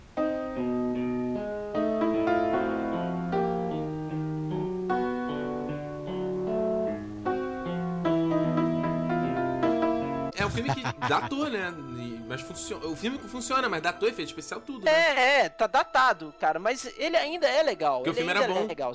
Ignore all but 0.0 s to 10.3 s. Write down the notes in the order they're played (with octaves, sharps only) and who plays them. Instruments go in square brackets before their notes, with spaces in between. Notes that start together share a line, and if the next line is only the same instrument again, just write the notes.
[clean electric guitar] C4 [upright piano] D#4
[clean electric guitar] B2
B2
G#3
[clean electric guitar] A3 [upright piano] D#4
[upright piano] E4
[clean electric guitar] A2
[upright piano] F4
[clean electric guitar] C4 [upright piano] F#4
[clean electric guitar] F3
[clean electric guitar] A#3 [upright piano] G4
[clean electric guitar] D#3
D#3
F#3
[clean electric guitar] B3 [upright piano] F#4
[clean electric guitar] D3
D3
F#3
A3
G#2
[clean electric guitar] C4 [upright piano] F#4
[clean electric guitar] F3
[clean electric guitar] E3 [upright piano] E4
[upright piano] D#4
[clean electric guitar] E2
[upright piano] E4
[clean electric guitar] E2 [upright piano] E4
[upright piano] F4
[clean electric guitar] C3
[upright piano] F4
[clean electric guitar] A#3 [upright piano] E4
[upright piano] E4
[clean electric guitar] C#3